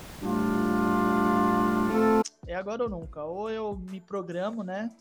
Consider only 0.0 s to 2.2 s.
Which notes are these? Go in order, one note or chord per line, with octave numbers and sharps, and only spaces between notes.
A2 G3 D4 F4
A3 C4 F4 A4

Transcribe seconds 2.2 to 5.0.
é agora ou nunca. Ou eu me programo, né?